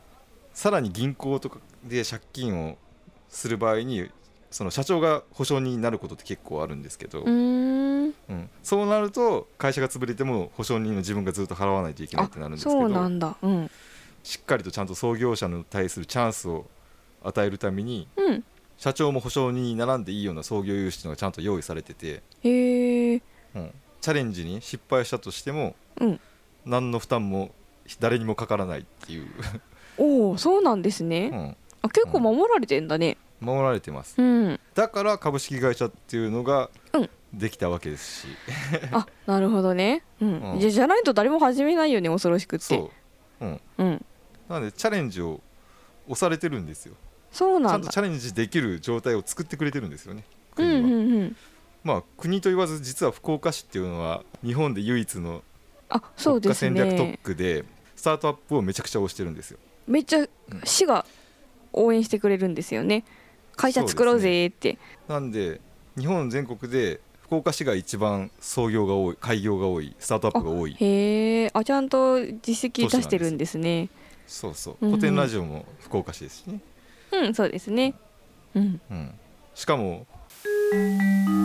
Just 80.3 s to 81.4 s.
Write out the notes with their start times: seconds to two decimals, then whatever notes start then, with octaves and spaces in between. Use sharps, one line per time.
80.45 G#4
80.72 G3
81.00 G3
81.27 D#4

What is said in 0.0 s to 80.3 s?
さらに銀行とかで借金をする場合にその社長が保証人になることって結構あるんですけど、うーん。うん。そうなると会社が潰れても保証人の自分がずっと払わないといけないってなるんですけそうなどんだ。うん。しっかりとちゃんと創業者に対するチャンスを与えるためにうん。社長も保証人に並んでいいような創業融資のがちゃんと用意されてて、へえうん。チャレンジに失敗したとしてもうん。何の負担も誰にもかからないっていう、おおそうなんですね、うん、あ結構守られてんだね。守られてます。うん。だから株式会社っていうのがうん。できたわけですし、あなるほどね。うん、うん。じゃじゃないと誰も始めないよね恐ろしくって。そう、うん、うん。なのでチャレンジを押されてるんですよ。ちゃとそうなんんだチャレンジできる状態を作ってくれてるんですよねうん国は、うん。うんまあ国と言わず実は福岡市っていうのは日本で唯一のあそう国家戦略特ね区でスタートアップをめちゃくちゃ推してるんですよ。めっちゃ市が応援してくれるんですよね。会社作ろうぜって。なんで日本全国で福岡市が一番創業が多い開業が多いスタートアップが多いへえあちゃんと実績出してるんですね。そうそう。古典ラジオも福岡市ですしね、うんそうですね。うん。うん、しかも